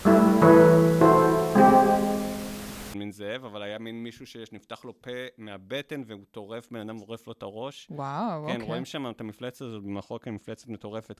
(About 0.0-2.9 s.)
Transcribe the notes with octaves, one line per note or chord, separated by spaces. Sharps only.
G3 A3 E4
E3 A4 B4 C#5
E4 F#4 A4 C5
G#3 C4 G4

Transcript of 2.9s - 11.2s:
מין זאב, אבל היה מין מישהו שנפתח לו פה מהבטן והוא טורף, בן אדם עורף לו את הראש. וואו, אוקיי. כן, רואים שם את המפלצת הזאת במחוק מפלצת מטורפת.